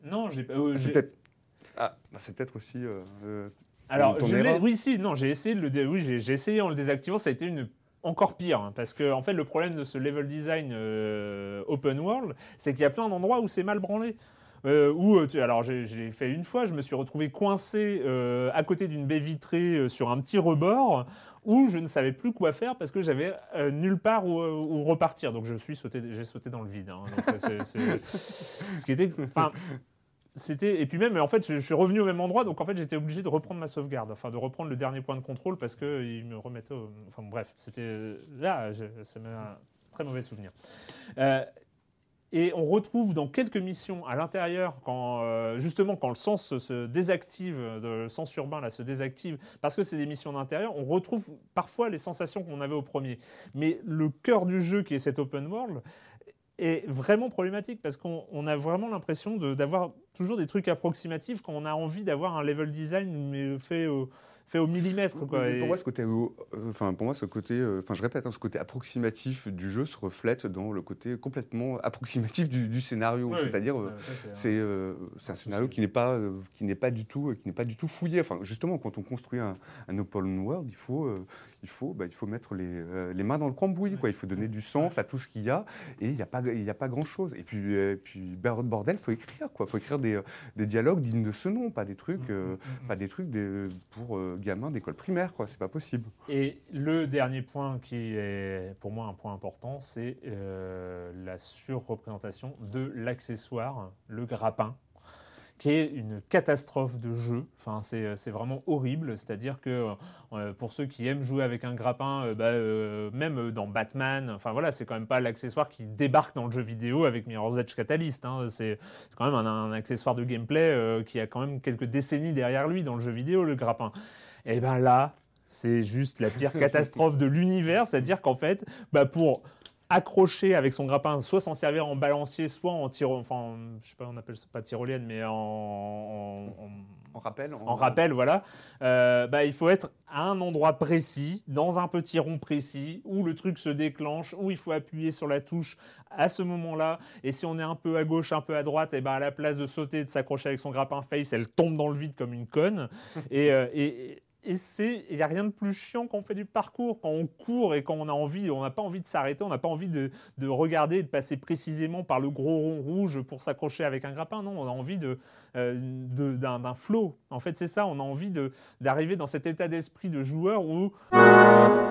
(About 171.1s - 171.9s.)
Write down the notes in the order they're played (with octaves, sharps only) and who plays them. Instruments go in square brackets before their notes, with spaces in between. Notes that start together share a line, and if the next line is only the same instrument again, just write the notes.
[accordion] A#2 G#3 B3 F#4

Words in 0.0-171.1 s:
Non, je l'ai pas. euh, peut-être, ah, bah, c'est peut-être aussi. euh, euh, Alors, je oui, si, non, j'ai essayé de le, dé- oui, j'ai essayé en le désactivant, ça a été une encore pire, hein, parce que en fait, le problème de ce level design euh, open world, c'est qu'il y a plein d'endroits où c'est mal branlé. Euh, où, euh, tu- alors j'ai fait une fois, je me suis retrouvé coincé euh, à côté d'une baie vitrée sur un petit rebord où je ne savais plus quoi faire parce que j'avais euh, nulle part où, où repartir. Donc je suis sauté, j'ai sauté dans le vide. hein. Donc, ce qui était, enfin, c'était et puis même en fait je, suis revenu au même endroit donc en fait j'étais obligé de reprendre ma sauvegarde enfin de reprendre le dernier point de contrôle parce que il me remettait au- enfin bref c'était là je- ça m'a un très mauvais souvenir Euh, et on retrouve dans quelques missions à l'intérieur, quand euh, justement quand le sens se- désactive, euh, le sens urbain là se désactive, parce que c'est des missions d'intérieur, on retrouve parfois les sensations qu'on avait au premier. Mais le cœur du jeu, qui est cet open world, est vraiment problématique parce qu'on on a vraiment l'impression d'avoir toujours des trucs approximatifs quand on a envie d'avoir un level design mais fait au, fait au millimètre. Quoi. Pour moi, ce côté, euh, enfin pour moi, ce côté, euh, enfin je répète, hein, ce côté approximatif du jeu se reflète dans le côté complètement approximatif du, du scénario. Oui. C'est-à-dire, euh, c'est un- euh, scénario qui n'est pas, qui n'est pas du tout, qui n'est pas du tout fouillé. Enfin, justement, quand on construit un, un open world, il faut, il faut, bah, il faut mettre les, les mains dans le cambouis. Quoi. Il faut donner du sens à tout ce qu'il y a, et il n'y a pas, il y a pas grand-chose. Et puis, puis bordel, faut écrire, quoi. Faut écrire des, euh, des dialogues dignes de ce nom, pas des trucs, euh, pas des trucs des- pour euh, gamins d'école primaire, quoi. C'est pas possible. Et le dernier point qui est pour moi un point important, c'est la surreprésentation de l'accessoire, le grappin, qui est une catastrophe de jeu. Enfin, c'est c'est vraiment horrible. C'est-à-dire que euh, pour ceux qui aiment jouer avec un grappin, euh, bah, euh, même dans Batman, enfin voilà, c'est quand même pas l'accessoire qui débarque dans le jeu vidéo avec Mirror's Edge Catalyst. hein. C'est quand même un, un accessoire de gameplay euh, qui a quand même quelques décennies derrière lui dans le jeu vidéo, le grappin. Et ben là, c'est juste la pire catastrophe de l'univers, c'est-à-dire qu'en fait, bah pour accrocher avec son grappin, soit s'en servir en balancier, soit en tiro, enfin, je sais pas, on appelle ça pas tyrolienne, mais en, en- rappel, en rappel, voilà. Euh, bah, il faut être à un endroit précis, dans un petit rond précis, où le truc se déclenche, où il faut appuyer sur la touche à ce moment-là. Et si on est un peu à gauche, un peu à droite, et ben à la place de sauter, de s'accrocher avec son grappin face, elle tombe dans le vide comme une conne. et, euh, et, et il n'y a rien de plus chiant quand on fait du parcours, quand on court et quand on a envie, on n'a pas envie de s'arrêter, on n'a pas envie de, de regarder et de passer précisément par le gros rond rouge pour s'accrocher avec un grappin. Non, on a envie euh, d'un, flow. En fait, c'est ça, on a envie d'arriver dans cet état d'esprit de joueur où